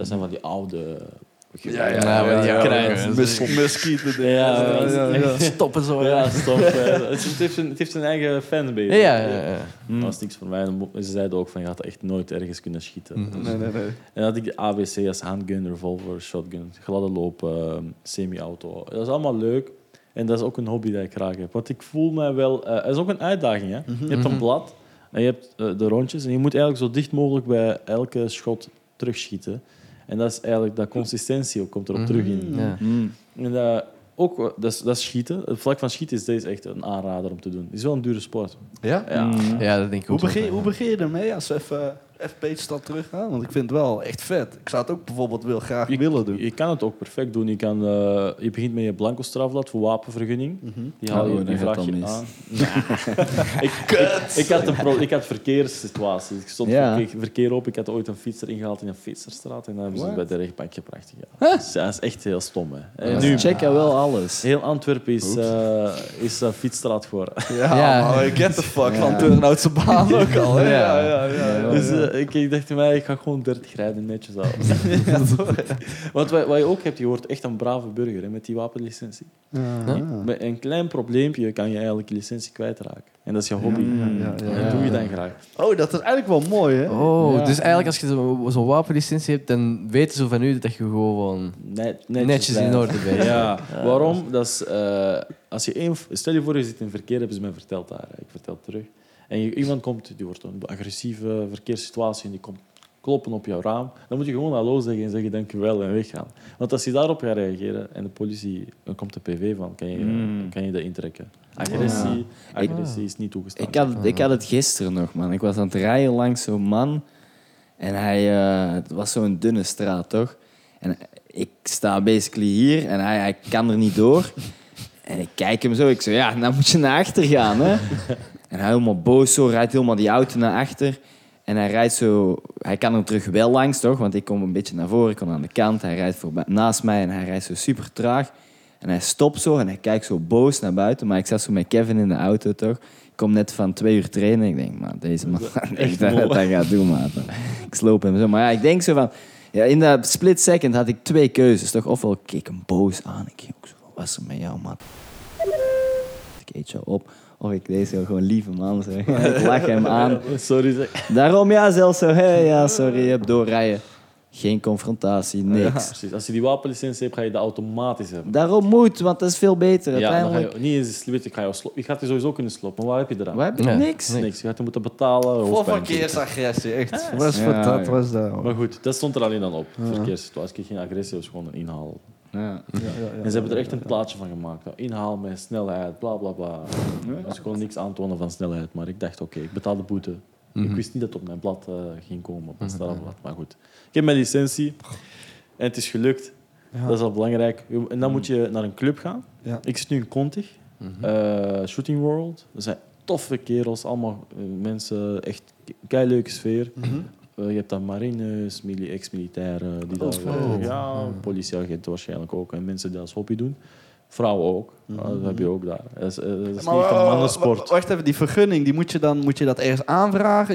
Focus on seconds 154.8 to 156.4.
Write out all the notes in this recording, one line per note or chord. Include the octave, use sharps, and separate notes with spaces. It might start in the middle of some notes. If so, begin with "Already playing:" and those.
E5
G4
D#5
C5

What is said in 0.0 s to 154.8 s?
Dat zijn van die oude... Ja, ja, Ja, Muskieten. Stoppen zo. Ja, stop. eh, het, heeft zijn, het heeft zijn eigen fanbase. Ja, ja, ja. Hm. Dat was niks voor mij. Ze zeiden ook van, je gaat echt nooit ergens kunnen schieten. Mhm. Nee, nee, nee. En dan had ik de ABC als handgun, revolver, shotgun, gladde lopen, ehm, semi-auto. Dat is allemaal leuk. En dat is ook een hobby dat ik graag heb. Want ik voel mij wel... eh, het is ook een uitdaging. Hè? Je hebt een Mhm. blad en je hebt eh, de rondjes. En je moet eigenlijk zo dicht mogelijk bij elke schot terugschieten. En dat is eigenlijk... Dat consistentie ook komt erop Mhm. terug in. Ja. Mm. En eh, ook, dat is, dat is schieten. Het vlak van schieten is deze echt een aanrader om te doen. Het is wel een dure sport. Ja? Ja. Mm. Ja, dat denk ik Hoe ook. wel. begin, hoe begin je ermee als we even, even een stap terug gaan? Want ik vind het wel echt vet. Ik zou het ook bijvoorbeeld wil, graag Je, willen doen. je kan het ook perfect doen. Je, kan, eh, je begint met je blanco strafblad voor wapenvergunning. Mhm. Die, haal je, Oh, die vraag je ik, ik, ik had een pro, ik had verkeerssituaties. Ik stond Ja. verkeer, op. Ik had ooit een fietser ingehaald in een fietserstraat. En dan hebben ze het bij de rechtbank gebracht. Ja. Dus dat is echt heel stom. Hè. Ja, nu, Check je wel alles. heel Antwerpen is, eh is uh, fietsstraat geworden. Ja, get the fuck Ja. van Turnhoutse baan ook al. Ja, Ja. ja, ja. ja, Dus eh, ik, ik dacht bij mij, ik ga gewoon 30 rijden netjes af. Want wat, wat je ook hebt, je wordt echt een brave burger hè, met die wapenlicentie. Ja. Met een klein probleempje kan je eigenlijk je licentie kwijtraken. En dat is je hobby. Ja, ja, ja, En ja. dat doe je dan graag. Oh, dat is eigenlijk wel mooi, hè? Oh, Ja. dus eigenlijk als je zo- zo'n wapenlicentie hebt, dan weten ze van u dat je gewoon Net, netjes, in orde bent. Ja, waarom? Dat is, eh, als je één, stel je voor, je zit in verkeer, hebben ze mij verteld daar. Ik vertel het terug. En je, iemand komt, die wordt een agressieve verkeerssituatie en die komt kloppen op jouw raam. Dan moet je gewoon hallo zeggen en zeggen dankjewel en weggaan. Want als je daarop gaat reageren en de politie, dan komt de PV van, kan je, Mm. kan je dat intrekken. Agressie, Ik- agressie is niet toegestaan. Ik had, ik had het gisteren nog, man. Ik was aan het rijden langs zo'n man. En hij... eh, het was zo'n dunne straat, toch? En ik sta basically hier en hij, hij kan er niet door. En ik kijk hem zo. Ik zeg, ja, dan moet je naar achter gaan, hè? En hij helemaal boos zo, rijdt helemaal die auto naar achter. En hij rijdt zo... Hij kan er terug wel langs, toch? Want ik kom een beetje naar voren, ik kom aan de kant. Hij rijdt voorbij, naast mij en hij rijdt zo super traag. En hij stopt zo en hij kijkt zo boos naar buiten. Maar ik zat zo met Kevin in de auto, toch? Ik kom net van twee uur trainen. Ik denk, man, deze man, Echt dat hij gaat doen, man. Ik sloop hem zo. Maar ja, ik denk zo van... Ja, in dat split second had ik twee keuzes. Toch? Ofwel keek ik hem boos aan. Ik ging ook zo van, wat is er met jou, maat?